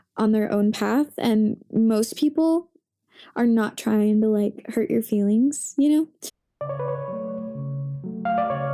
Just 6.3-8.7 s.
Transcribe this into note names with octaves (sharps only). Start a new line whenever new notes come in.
C#3 D5
C#5
B4
C#5
F#3 A3
C#3
F#3 A3
F5
D5
C#3 C#5